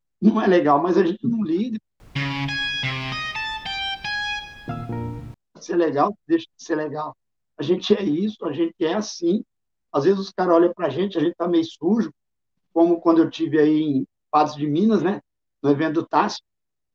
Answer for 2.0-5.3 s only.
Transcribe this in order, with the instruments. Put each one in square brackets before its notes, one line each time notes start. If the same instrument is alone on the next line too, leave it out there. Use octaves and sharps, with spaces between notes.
[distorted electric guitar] C#3
G#5
C3
D#5
A5
G5
G#5
[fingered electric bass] D1 D#3 C4 [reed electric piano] A#2 F5 E6
[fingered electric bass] E1 F2 D4 [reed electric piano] A#2 A#4
[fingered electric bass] D2 A#2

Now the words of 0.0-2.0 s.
Não é legal, mas a gente não liga.